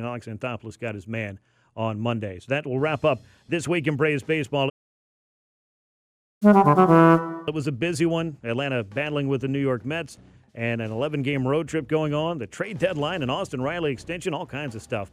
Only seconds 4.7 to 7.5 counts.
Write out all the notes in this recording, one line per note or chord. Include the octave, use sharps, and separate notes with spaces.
G#3
G3
D3
F#3
E3